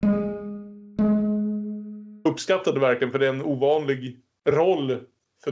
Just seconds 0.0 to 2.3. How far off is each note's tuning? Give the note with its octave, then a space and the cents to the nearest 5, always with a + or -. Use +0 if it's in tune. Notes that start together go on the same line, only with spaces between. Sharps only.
G#3 -20
G#3 +20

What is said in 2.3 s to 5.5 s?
uppskattar det verkligen för det är en ovanlig roll för